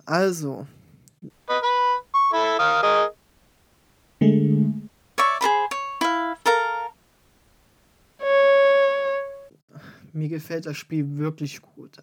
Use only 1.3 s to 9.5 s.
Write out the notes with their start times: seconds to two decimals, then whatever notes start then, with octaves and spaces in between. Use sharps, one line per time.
1.49 B4 D#5
1.63 B4 B5
2.14 C#6
2.33 E4 A4 B5
2.59 A#4 F5 D#6
2.83 G#4 A#4 D#5
4.21 D3 G#3 A3 G#4
5.18 C#5 D5 E5 C#6
5.41 G#4 A#4 C5 B5
5.71 C#5
6.01 E4 F5
6.46 A4 A#4 F5 A#5
8.23 C#5